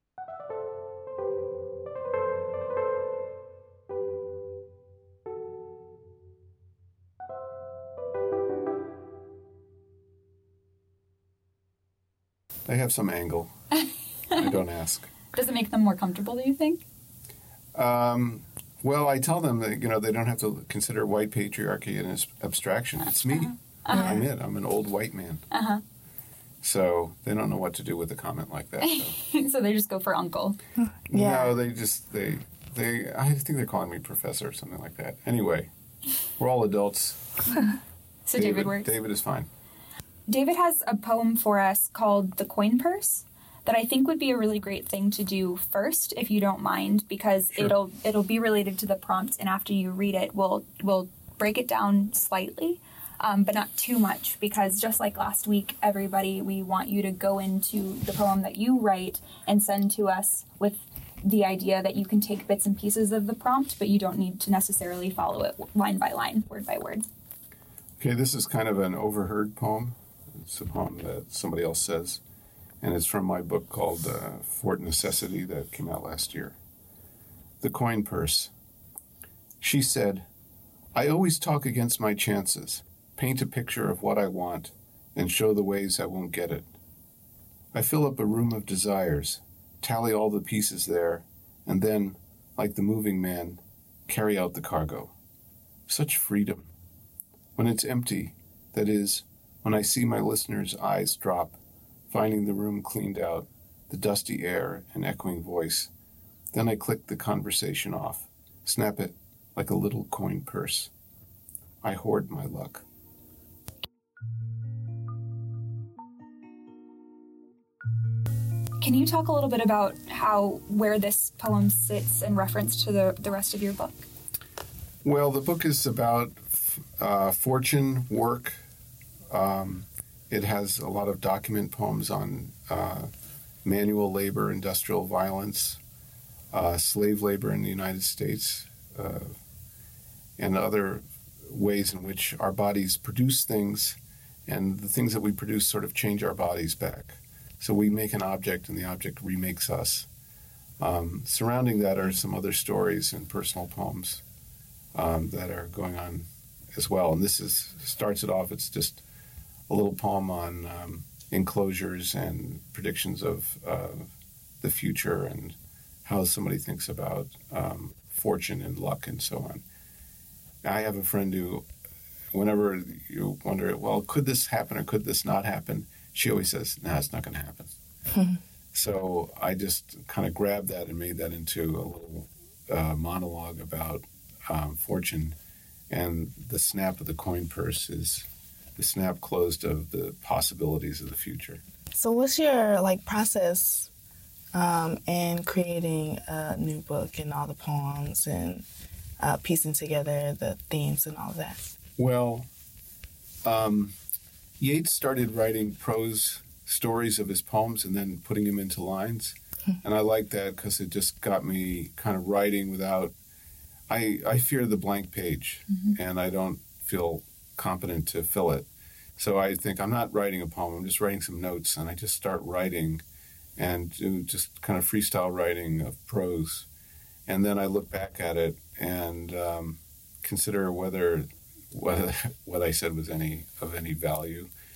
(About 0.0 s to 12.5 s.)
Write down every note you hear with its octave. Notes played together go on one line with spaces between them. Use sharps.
F#5
E5
D5
A4 C5
C5
G4 B4
D5
C5
B4
A4 C5
D5
C5
B4
A4 C5
G4 B4
F#4 A4
F#5
C5 E5
B4 D5
G4 B4
E4 G4
D4 F#4
E4 G4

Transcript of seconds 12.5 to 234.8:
They have some angle. I don't ask. does it make them more comfortable? Do you think? Um, well, I tell them that you know they don't have to consider white patriarchy an abstraction. It's me. I'm it. I'm an old white man. Uh So they don't know what to do with a comment like that. so. so they just go for Uncle. Yeah. No, they just they they. I think they're calling me professor or something like that. Anyway, we're all adults. So David, works. David is fine. David has a poem for us called The Coin Purse that I think would be a really great thing to do first if you don't mind because Sure. it'll it'll be related to the prompt and after you read it we'll we'll break it down slightly um, but not too much because just like last week everybody we want you to go into the poem that you write and send to us with the idea that you can take bits and pieces of the prompt but you don't need to necessarily follow it line by line word by word Okay, this is kind of an overheard poem. It's a poem that somebody else says, and it's from my book called uh, Fort Necessity that came out last year. The Coin Purse. She said, I always talk against my chances, paint a picture of what I want, and show the ways I won't get it. I fill up a room of desires, tally all the pieces there, and then, like the moving man, carry out the cargo. Such freedom. When it's empty, that is, when I see my listener's eyes drop, finding the room cleaned out, the dusty air and echoing voice, then I click the conversation off, snap it like a little coin purse. I hoard my luck. Can you talk a little bit about how where this poem sits in reference to the, the rest of your book? Well, the book is about uh, fortune, work. Um, it has a lot of document poems on uh, manual labor, industrial violence, uh, slave labor in the United States, uh, and other ways in which our bodies produce things, and the things that we produce sort of change our bodies back. So we make an object, and the object remakes us. Um, surrounding that are some other stories and personal poems um, that are going on as well. And this is starts it off. It's just a little poem on um, enclosures and predictions of uh, the future and how somebody thinks about um, fortune and luck and so on. I have a friend who, whenever you wonder, well, could this happen or could this not happen? She always says, "No, it's not going to happen." so I just kind of grabbed that and made that into a little uh, monologue about um, fortune, and the snap of the coin purse is the snap closed of the possibilities of the future. So, what's your like process um, in creating a new book and all the poems and uh, piecing together the themes and all that? Well, um, Yeats started writing prose stories of his poems and then putting them into lines, and I like that because it just got me kind of writing without. I I fear the blank page, and I don't feel competent to fill it. So I think I'm not writing a poem. I'm just writing some notes, and I just start writing, and do just kind of freestyle writing of prose, and then I look back at it and um, consider whether what what I said was any of any value.